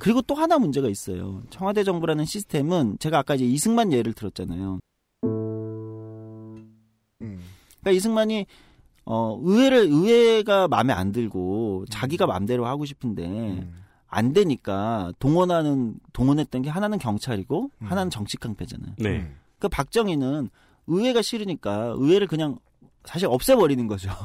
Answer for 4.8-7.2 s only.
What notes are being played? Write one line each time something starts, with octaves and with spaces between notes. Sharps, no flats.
A2 A3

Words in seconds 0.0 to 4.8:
그리고 또 하나 문제가 있어요. 청와대 정부라는 시스템은 제가 아까 이제 이승만 예를 들었잖아요.